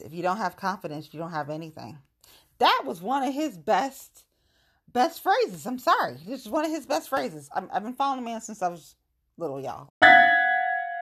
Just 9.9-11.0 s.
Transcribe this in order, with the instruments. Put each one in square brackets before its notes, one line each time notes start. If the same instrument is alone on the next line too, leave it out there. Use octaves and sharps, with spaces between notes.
[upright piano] F5 F#5 F#6 G#6 A6 B6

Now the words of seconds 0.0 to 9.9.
If you don't have confidence, you don't have anything. That was one of his best best phrases. I'm sorry. This is one of his best phrases. i have been following the man since I was little, y'all.